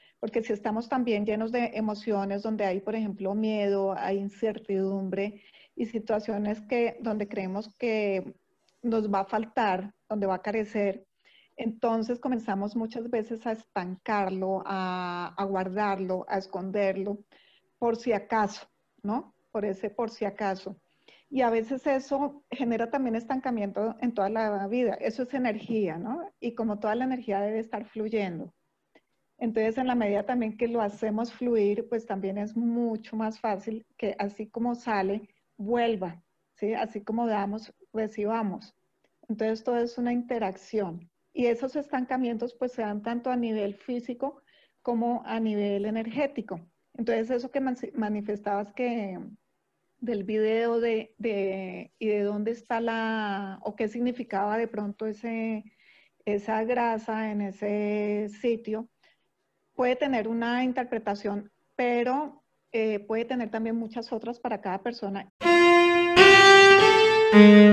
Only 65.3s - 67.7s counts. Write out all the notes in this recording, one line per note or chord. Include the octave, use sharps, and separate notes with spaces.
F4
G4
A4
G#3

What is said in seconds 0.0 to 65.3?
Porque si estamos también llenos de emociones donde hay, por ejemplo, miedo, hay incertidumbre y situaciones que, donde creemos que nos va a faltar, donde va a carecer, entonces comenzamos muchas veces a estancarlo, a, guardarlo, a esconderlo, por si acaso, ¿no? Por ese por si acaso. Y a veces eso genera también estancamiento en toda la vida. Eso es energía, ¿no? Y como toda la energía debe estar fluyendo. Entonces, en la medida también que lo hacemos fluir, pues también es mucho más fácil que así como sale, vuelva, ¿sí? Así como damos, recibamos. Entonces, todo es una interacción. Y esos estancamientos pues se dan tanto a nivel físico como a nivel energético. Entonces, eso que manifestabas que, del video de, y de dónde está la, o qué significaba de pronto ese, esa grasa en ese sitio, puede tener una interpretación, pero eh, puede tener también muchas otras para cada persona.